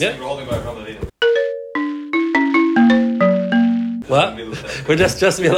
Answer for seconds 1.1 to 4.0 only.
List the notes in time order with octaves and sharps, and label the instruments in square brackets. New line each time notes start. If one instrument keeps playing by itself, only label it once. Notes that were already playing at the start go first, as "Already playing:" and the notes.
[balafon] A#4
C#5
D4
E4
C#4
E4
A#3
C5
F#3
A#3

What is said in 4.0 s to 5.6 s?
What? We're just just me.